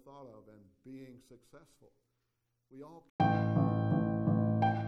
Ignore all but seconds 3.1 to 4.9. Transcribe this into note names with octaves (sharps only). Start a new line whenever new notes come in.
A1 G5
A1
A1
A1
G5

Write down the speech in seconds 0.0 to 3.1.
thought of and being successful, we all